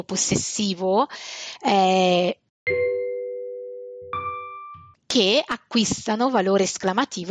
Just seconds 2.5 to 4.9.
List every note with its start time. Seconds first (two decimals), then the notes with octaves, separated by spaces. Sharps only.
2.67 G4 B4 C7
4.13 D6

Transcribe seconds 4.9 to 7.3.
che acquistano valore esclamativo